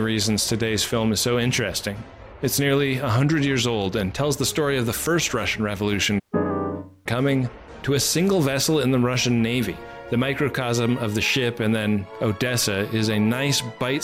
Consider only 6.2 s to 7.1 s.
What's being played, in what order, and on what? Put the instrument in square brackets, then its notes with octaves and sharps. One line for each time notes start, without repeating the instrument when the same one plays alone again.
[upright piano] F#2 D#3 G#3 B3 D4 [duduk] G#4
[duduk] G#4
G4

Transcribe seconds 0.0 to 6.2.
reasons today's film is so interesting. It's nearly a hundred years old and tells the story of the first Russian Revolution